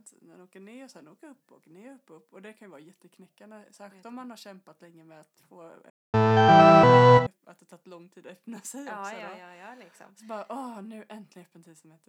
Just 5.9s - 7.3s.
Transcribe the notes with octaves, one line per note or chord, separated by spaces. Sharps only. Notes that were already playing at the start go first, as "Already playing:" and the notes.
A2
G5
E3 G3
E5
B2 B4